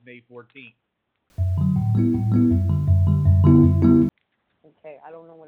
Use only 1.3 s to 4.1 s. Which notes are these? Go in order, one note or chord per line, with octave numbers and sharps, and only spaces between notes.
F#2
D3 F#3
A2
G3 B3 E4
A2
G3 B3 E4
F#2
D3 G3
F#2
D3 G3
F#2
D3 G3 B3 E4
F#2
D3 G3 B3 E4